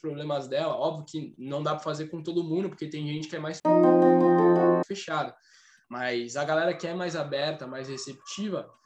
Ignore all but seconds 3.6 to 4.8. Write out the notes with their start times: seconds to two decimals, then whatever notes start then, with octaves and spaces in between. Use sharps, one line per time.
3.65 F3 D#4
3.83 C4
4.02 C4
4.20 C4
4.38 A4
4.56 F#4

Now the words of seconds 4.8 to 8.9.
fechada. Mas a galera que é mais aberta, mais receptiva,